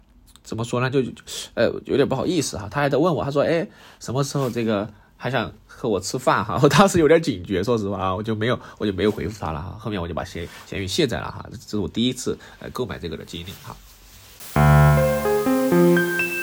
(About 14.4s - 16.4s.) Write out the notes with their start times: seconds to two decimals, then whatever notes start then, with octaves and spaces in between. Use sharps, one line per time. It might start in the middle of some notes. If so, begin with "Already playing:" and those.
14.56 D2
14.97 C5
15.25 G#4
15.46 C4
15.72 F3
15.97 G6
16.19 E7